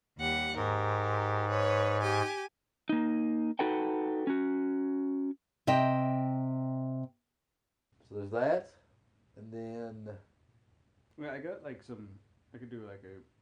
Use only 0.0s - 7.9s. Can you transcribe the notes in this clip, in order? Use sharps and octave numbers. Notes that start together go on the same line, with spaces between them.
D#2 G3 F#5
G#2 G4 A#4
B4 C#5
G4 G#5
A#3 D#4
D#4 F#4 A4 B4 F#5 G5
C#4 F#4
C3 D#5 E5 G5